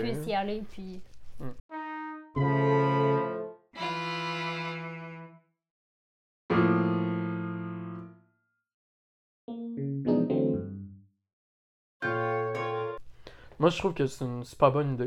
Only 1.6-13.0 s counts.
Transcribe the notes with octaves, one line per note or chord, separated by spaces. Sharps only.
D#4
A2 C#3 F3 A3 B5
E3 E4 F4
A2 F3 A#3
A#3
C#3
B2 E3 F3 G#3 D4 D#4
D3 E3 F#3 A3 C4
G2
A#2 F4 A4 C#5 F5 G5 G6
F4 A#4 C#5